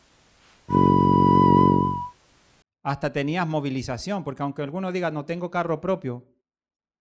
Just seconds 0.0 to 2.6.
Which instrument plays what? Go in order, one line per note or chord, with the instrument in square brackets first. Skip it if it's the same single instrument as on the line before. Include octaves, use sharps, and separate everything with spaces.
[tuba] F#1 [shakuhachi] B5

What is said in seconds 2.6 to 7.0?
hasta tenías movilización, porque aunque alguno diga no tengo carro propio,